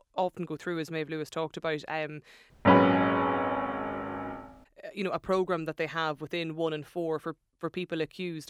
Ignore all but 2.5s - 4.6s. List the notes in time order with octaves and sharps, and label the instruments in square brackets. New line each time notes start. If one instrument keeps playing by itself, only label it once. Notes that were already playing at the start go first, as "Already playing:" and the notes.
[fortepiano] G#1 A#2 F#3 C#4 B4 B5